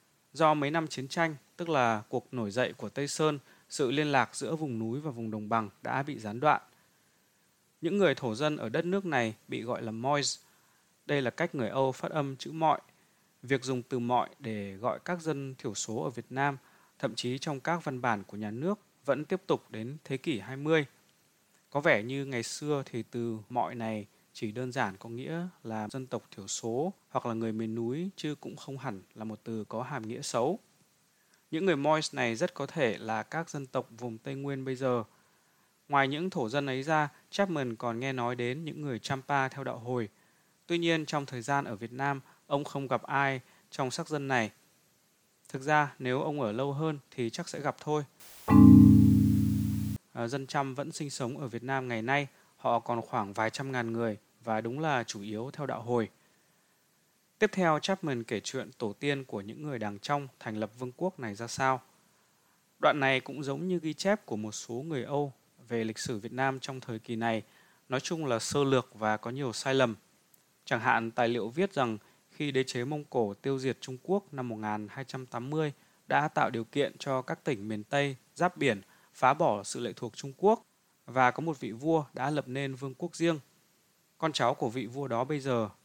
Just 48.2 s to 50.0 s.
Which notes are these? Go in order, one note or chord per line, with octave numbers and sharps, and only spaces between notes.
F2 A2 D3 G#3 C4 D4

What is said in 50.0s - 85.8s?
À, dân Chăm vẫn sinh sống ở Việt Nam ngày nay, họ còn khoảng vài trăm ngàn người và đúng là chủ yếu theo đạo hồi. Tiếp theo, Chapman kể chuyện tổ tiên của những người đàng trong thành lập vương quốc này ra sao. Đoạn này cũng giống như ghi chép của một số người Âu về lịch sử Việt Nam trong thời kỳ này, nói chung là sơ lược và có nhiều sai lầm. Chẳng hạn tài liệu viết rằng khi đế chế Mông Cổ tiêu diệt Trung Quốc năm 1280 đã tạo điều kiện cho các tỉnh miền Tây giáp biển phá bỏ sự lệ thuộc Trung Quốc và có một vị vua đã lập nên vương quốc riêng. Con cháu của vị vua đó bây giờ,